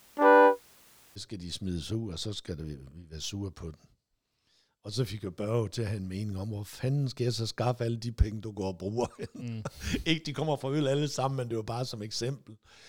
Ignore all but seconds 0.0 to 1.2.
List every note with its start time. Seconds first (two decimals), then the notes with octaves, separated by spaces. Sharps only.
0.18 D4 G4 B4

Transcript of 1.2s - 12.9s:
skal de smides ud, og så skal vi være sure på den. Og så fik jeg Børge til at have en mening om, hvor fanden skal jeg så skaffe alle de penge, du går og bruger? Mm. ikke de kommer fra øl alle sammen, men det var bare som eksempel.